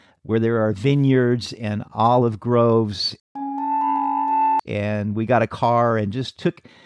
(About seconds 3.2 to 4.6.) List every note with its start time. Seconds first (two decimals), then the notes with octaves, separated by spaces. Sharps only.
3.35 C#4 G#5
3.58 A5
3.81 C#4 B5
3.96 G#5
4.04 A5
4.28 F#4 A5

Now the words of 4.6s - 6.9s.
And we got a car and just took